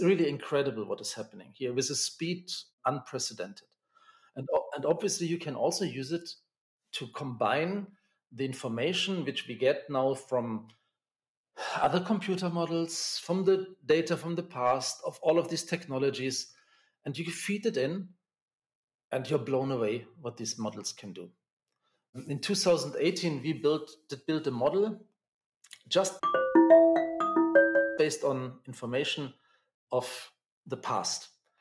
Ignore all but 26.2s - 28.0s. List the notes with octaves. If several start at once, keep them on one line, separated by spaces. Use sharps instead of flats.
D6
C5
E4
E5
F5
D#6
E4
C#5
C#5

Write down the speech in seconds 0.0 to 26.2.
really incredible what is happening here with a speed unprecedented, and and obviously you can also use it to combine the information which we get now from other computer models, from the data from the past, of all of these technologies, and you feed it in, and you're blown away what these models can do. In 2018, we built did build a model just